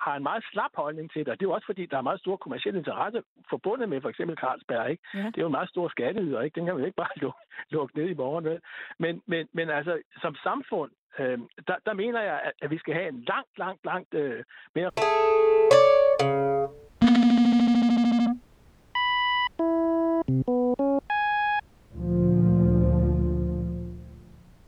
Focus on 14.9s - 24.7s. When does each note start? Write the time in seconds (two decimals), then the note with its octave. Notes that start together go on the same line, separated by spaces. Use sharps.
14.97 A3 G#4
15.71 C#5 D5
16.19 C#3
17.02 A#3 B3
18.95 B5
19.59 E4
20.28 C3
20.48 B3
20.79 C#4
21.10 G#5
21.92 D2 A#2 F3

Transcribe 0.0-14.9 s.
har en meget slap holdning til det. Og det er jo også fordi, der er meget stor kommersielle interesse forbundet med for eksempel Carlsberg. Ikke? Ja. Det er jo en meget stor skatteyder, ikke? Den kan jo ikke bare lukke, lukke ned i morgen. Vel? Men, men, men altså, som samfund, øh, der, der mener jeg, at, at vi skal have en langt, langt, langt øh, mere